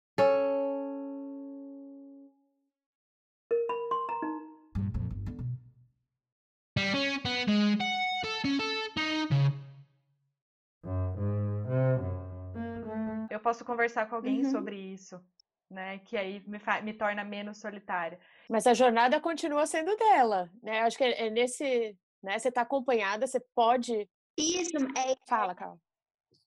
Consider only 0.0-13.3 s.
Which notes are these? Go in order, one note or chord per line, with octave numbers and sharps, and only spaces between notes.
C#4 A4
A#4
B5
C6
A#5
D#4
G2 A#2
F2 A#2
G1
D3 B3
B2
G3
C#4
B3
G#3
F#5
A4
C#4
A4
D#4
C#3
F#2
G#2
C3
F#2
A#3
A3